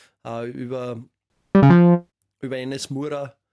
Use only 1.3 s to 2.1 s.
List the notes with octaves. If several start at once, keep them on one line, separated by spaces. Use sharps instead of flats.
G3
C#3
F3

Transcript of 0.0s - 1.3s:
äh, über,